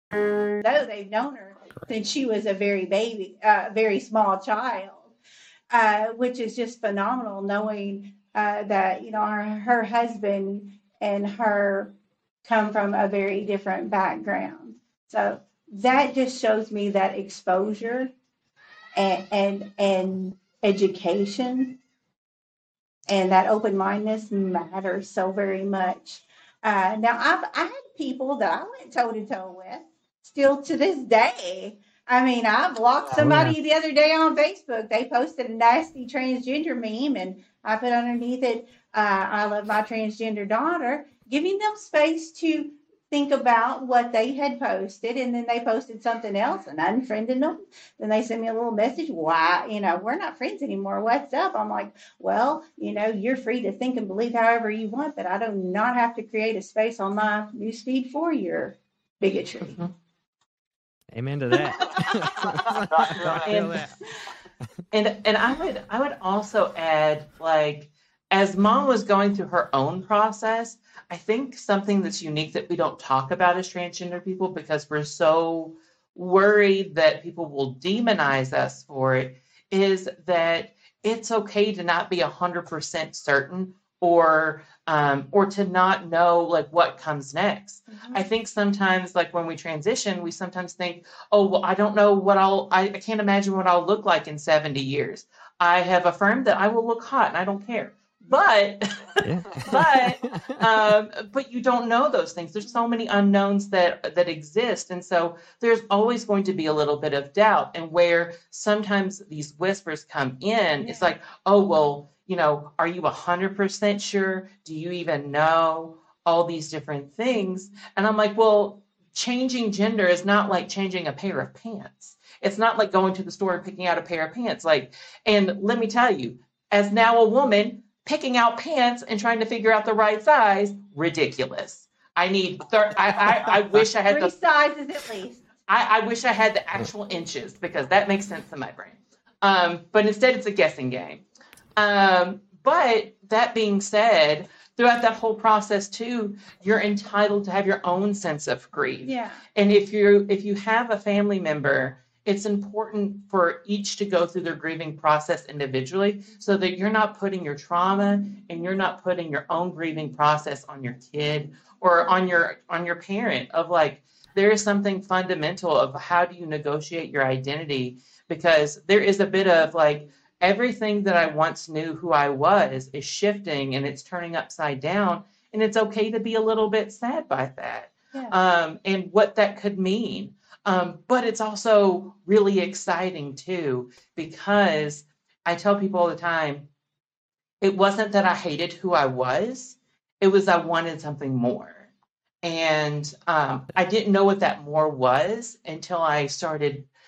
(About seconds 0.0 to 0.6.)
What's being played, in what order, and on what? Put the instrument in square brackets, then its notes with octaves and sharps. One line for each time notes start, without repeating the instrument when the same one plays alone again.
[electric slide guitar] G#3 [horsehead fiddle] G#4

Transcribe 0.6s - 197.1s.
though they've known her since she was a very baby, uh, very small child, uh, which is just phenomenal knowing uh, that, you know, her, her husband and her come from a very different background. So that just shows me that exposure and and, and education and that open mindedness matters so very much. Uh, now I've I had people that I went toe to toe with still to this day. I mean, I blocked somebody oh, yeah. the other day on Facebook. They posted a nasty transgender meme, and I put underneath it, uh, I love my transgender daughter, giving them space to think about what they had posted and then they posted something else and unfriended them. Then they sent me a little message. Why, you know, we're not friends anymore. What's up? I'm like, well, you know, you're free to think and believe however you want, but I do not have to create a space on my newsfeed for your bigotry. Mm-hmm. Amen to that. and, and and I would I would also add like as mom was going through her own process, I think something that's unique that we don't talk about as transgender people because we're so worried that people will demonize us for it is that it's okay to not be 100% certain or um, or to not know like what comes next. Mm-hmm. i think sometimes like when we transition we sometimes think oh well i don't know what i'll I, I can't imagine what i'll look like in 70 years. I have affirmed that i will look hot and i don't care but but um, but you don't know those things. There's so many unknowns that that exist. And so there's always going to be a little bit of doubt and where sometimes these whispers come in. Yeah. it's like oh well you know are you 100% sure? Do you even know all these different things? And i'm like well changing gender is not like changing a pair of pants. It's not like going to the store and picking out a pair of pants. Like and let me tell you as now a woman picking out pants and trying to figure out the right size, ridiculous. I need thir- I, I, I wish I had three the sizes at least. I, I wish I had the actual inches because that makes sense in my brain. Um, but instead, it's a guessing game. Um, but that being said, throughout that whole process too, you're entitled to have your own sense of grief. Yeah. And if you if you have a family member it's important for each to go through their grieving process individually so that you're not putting your trauma and you're not putting your own grieving process on your kid or on your on your parent of like there is something fundamental of how do you negotiate your identity? Because there is a bit of like everything that I once knew who I was is shifting and it's turning upside down and it's okay to be a little bit sad by that. Yeah. um, and what that could mean um, but it's also really exciting too, because I tell people all the time, it wasn't that I hated who I was, it was I wanted something more. And um, I didn't know what that more was until I started